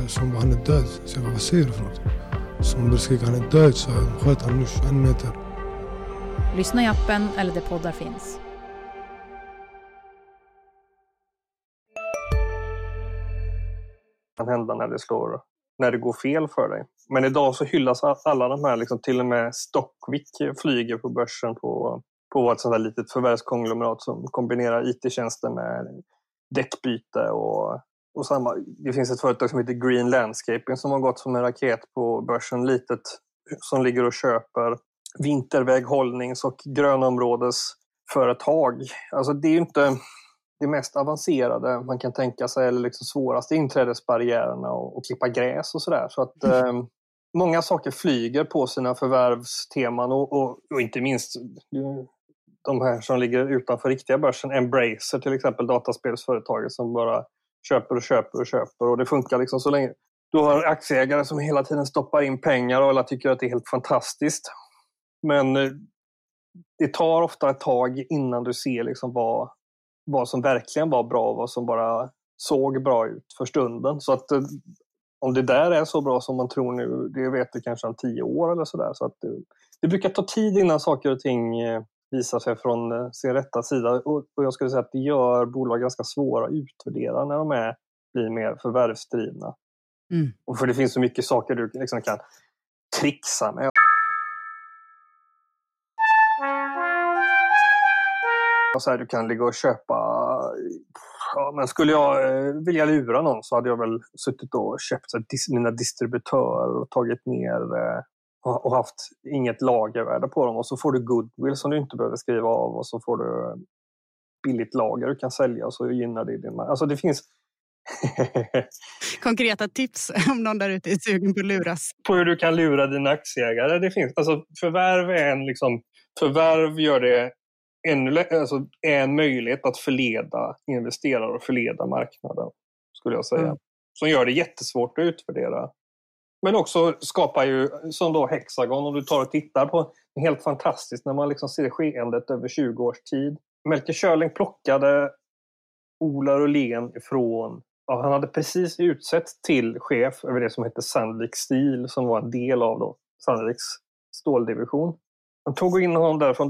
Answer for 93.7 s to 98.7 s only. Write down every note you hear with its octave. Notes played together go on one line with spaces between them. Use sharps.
D#6 E6 G#6 A6 C#7
A5
C#4
F4
G5
G#5
G5
A#4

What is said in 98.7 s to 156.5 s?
Och så här, du kan ligga och köpa... Ja, men skulle jag eh, vilja lura någon så hade jag väl suttit och köpt så här, mina distributörer och tagit ner eh, och haft inget lagervärde på dem. Och så får du goodwill som du inte behöver skriva av och så får du billigt lager du kan sälja och så gynnar det din... Alltså det finns... Konkreta tips om någon där ute är sugen på att luras. På hur du kan lura dina aktieägare. Det finns, alltså förvärv är en liksom... Förvärv gör det ännu, alltså, en möjlighet att förleda investerare och förleda marknaden. Skulle jag säga. Mm. Som gör det jättesvårt att utvärdera. Men också skapar ju, som då Hexagon, om du tar och tittar på, helt fantastiskt när man liksom ser skeendet över 20 års tid. Melker Schörling plockade Ola Rolén ifrån Ja, han hade precis utsetts till chef över det som hette Sandvik Steel som var en del av då Sandviks ståldivision. Han tog in honom därifrån.